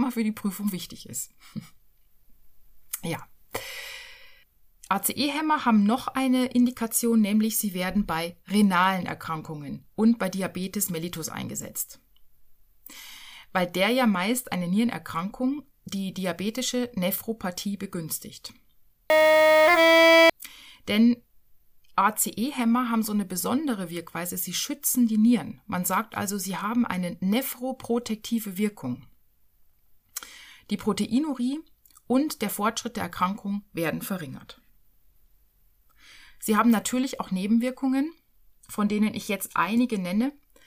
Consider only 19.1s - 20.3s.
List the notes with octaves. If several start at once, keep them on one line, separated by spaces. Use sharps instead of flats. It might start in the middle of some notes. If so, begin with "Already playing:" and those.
Already playing: D#4
F4
E4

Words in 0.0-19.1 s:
mal für die Prüfung wichtig ist. ja. ACE-Hämmer haben noch eine Indikation, nämlich sie werden bei renalen Erkrankungen und bei Diabetes mellitus eingesetzt. Weil der ja meist eine Nierenerkrankung, die diabetische Nephropathie begünstigt.